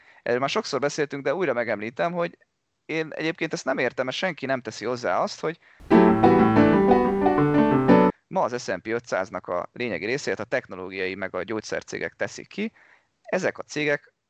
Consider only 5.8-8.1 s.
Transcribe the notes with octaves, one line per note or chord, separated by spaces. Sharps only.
F#3 A3 E4 G4
A2
E3 G3 B3 F#4
A2
E3 A3 D4
G3
B3 F#4
G3
D4 F#4
D3
A3 D4
C3
F#3 B3 D4 A4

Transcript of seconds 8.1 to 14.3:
Ma az S&P 500-nak a lényegi részét a technológiai meg a gyógyszercégek teszik ki. Ezek a cégek